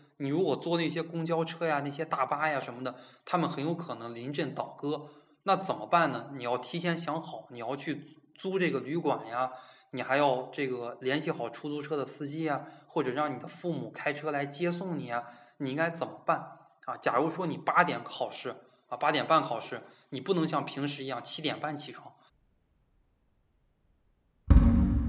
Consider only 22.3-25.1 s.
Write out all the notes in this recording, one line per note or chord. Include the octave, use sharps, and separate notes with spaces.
C#4
C4
A#3